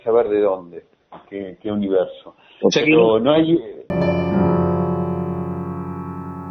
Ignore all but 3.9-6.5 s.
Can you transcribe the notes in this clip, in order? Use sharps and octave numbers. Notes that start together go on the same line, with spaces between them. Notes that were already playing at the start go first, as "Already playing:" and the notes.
Already playing: F#2 C#3 F3 D5
D5
F#2 C#3 F3